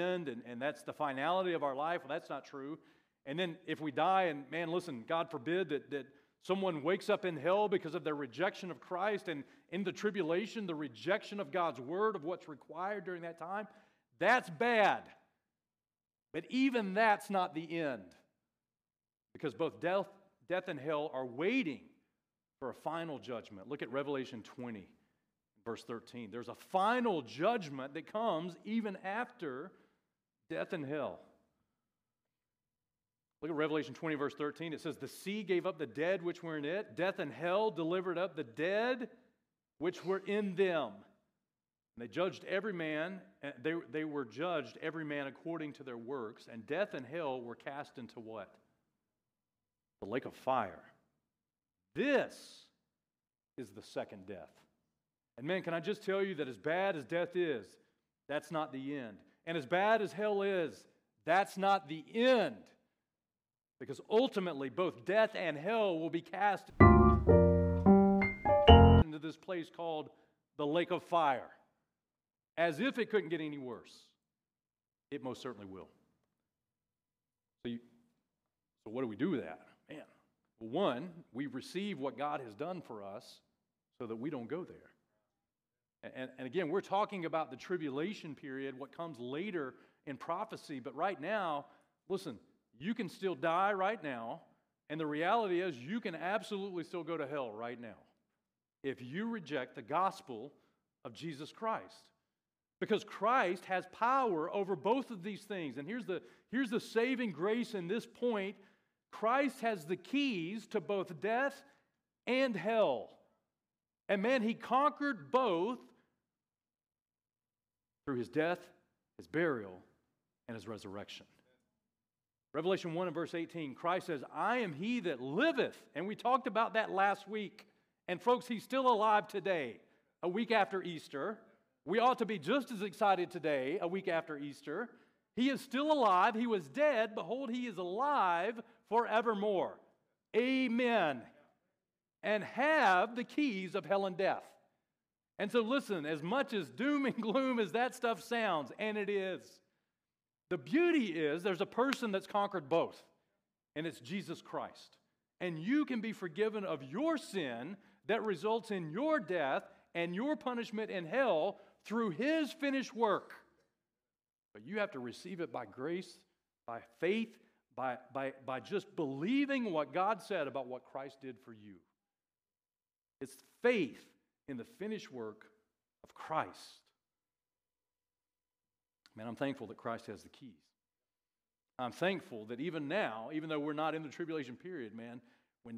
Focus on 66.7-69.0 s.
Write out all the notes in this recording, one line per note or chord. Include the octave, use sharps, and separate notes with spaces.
G#1 D2 F4 D6 B6
F2 A#4 D5
G3
C7
D5 G#5
F1 A#4 F5 G#5 F7 F#7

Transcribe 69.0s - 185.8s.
into this place called the lake of fire. As if it couldn't get any worse. It most certainly will. So, you, so what do we do with that? Man, well, one, we receive what God has done for us so that we don't go there. And, and again, we're talking about the tribulation period, what comes later in prophecy, but right now, listen, you can still die right now and the reality is, you can absolutely still go to hell right now if you reject the gospel of Jesus Christ. Because Christ has power over both of these things. And here's the, here's the saving grace in this point Christ has the keys to both death and hell. And man, he conquered both through his death, his burial, and his resurrection. Revelation 1 and verse 18, Christ says, I am he that liveth. And we talked about that last week. And folks, he's still alive today, a week after Easter. We ought to be just as excited today, a week after Easter. He is still alive. He was dead. Behold, he is alive forevermore. Amen. And have the keys of hell and death. And so, listen, as much as doom and gloom as that stuff sounds, and it is, the beauty is there's a person that's conquered both, and it's Jesus Christ. And you can be forgiven of your sin that results in your death and your punishment in hell through his finished work. But you have to receive it by grace, by faith, by, by, by just believing what God said about what Christ did for you. It's faith in the finished work of Christ. Man, I'm thankful that Christ has the keys. I'm thankful that even now, even though we're not in the tribulation period, man, when